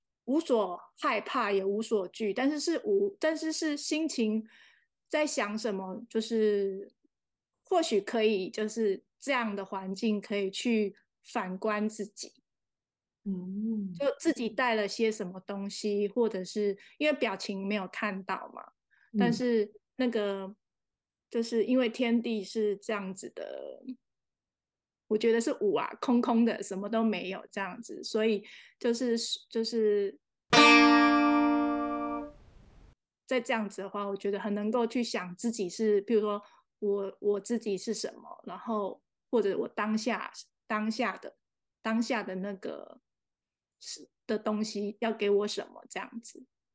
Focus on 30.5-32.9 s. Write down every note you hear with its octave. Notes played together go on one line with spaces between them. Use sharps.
A#3 D4